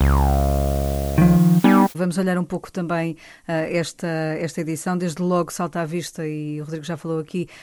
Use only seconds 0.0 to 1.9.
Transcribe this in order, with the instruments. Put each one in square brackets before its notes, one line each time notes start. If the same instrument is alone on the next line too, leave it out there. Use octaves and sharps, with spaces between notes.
[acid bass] C#2
[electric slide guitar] D#3 F3
[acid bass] G3 [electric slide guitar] B3 D#4 G#5